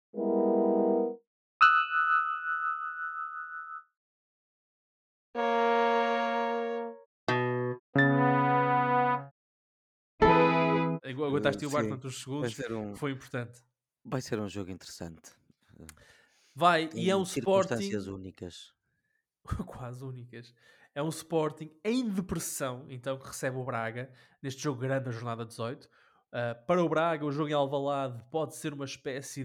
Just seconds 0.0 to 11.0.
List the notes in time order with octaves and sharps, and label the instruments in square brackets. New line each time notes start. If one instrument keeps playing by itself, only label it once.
[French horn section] G3 G#3 B3 E4 A#4
[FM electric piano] D#6 E6 F#6
[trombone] A#3 [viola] A#4 C#5
[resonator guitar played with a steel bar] B2
[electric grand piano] C#3 A6 [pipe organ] B3
[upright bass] E3 C4 [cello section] E4 G#4 B4 [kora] A4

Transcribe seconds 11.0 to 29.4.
Agu- Aguentaste Uh, o barco Vai segundos, um, foi importante. vai ser um jogo interessante. Vai, e é um Sporting únicas. quase únicas. É um Sporting em depressão, então, que recebe o Braga neste jogo grande da jornada 18. Uh, para o Braga, o jogo em Alvalade pode ser uma espécie